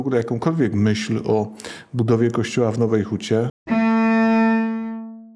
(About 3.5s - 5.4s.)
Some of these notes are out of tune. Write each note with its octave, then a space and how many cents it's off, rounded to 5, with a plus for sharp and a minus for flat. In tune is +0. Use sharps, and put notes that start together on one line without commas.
A3 +35